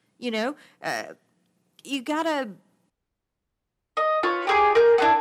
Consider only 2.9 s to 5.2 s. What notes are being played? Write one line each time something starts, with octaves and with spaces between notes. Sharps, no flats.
D#5
F4 B4 C#5
G4 G#4 D6
A#4 G6
B3 D4 E4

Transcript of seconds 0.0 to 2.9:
You know, uh, you got to